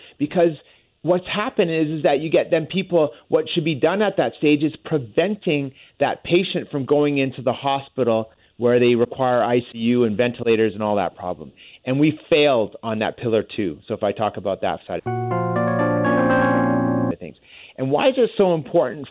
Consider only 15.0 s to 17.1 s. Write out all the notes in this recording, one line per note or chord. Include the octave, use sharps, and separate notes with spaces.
A#2 F#4 F#5
F3 F4 F5
A#2 D5
C#5
F3 D4 D5
A#2 C#4 C#5
C4 C5
F3 C4 C5
C#4 C#5
A#2